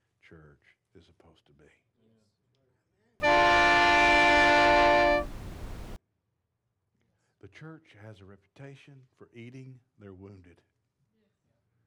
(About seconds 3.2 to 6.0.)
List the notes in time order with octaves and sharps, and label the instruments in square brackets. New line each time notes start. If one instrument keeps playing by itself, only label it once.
[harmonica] D4 F4 D5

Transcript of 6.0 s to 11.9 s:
The church has a reputation for eating their wounded,